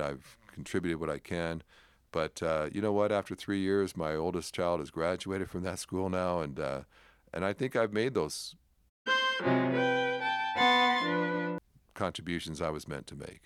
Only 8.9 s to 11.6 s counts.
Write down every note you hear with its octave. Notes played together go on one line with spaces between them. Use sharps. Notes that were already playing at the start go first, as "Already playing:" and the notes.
C5 C6 G6
C3 F3 F#3 G#3
B4 G5
G5 A5
B3 F#5 B5 C6 A6
F3 D4 B4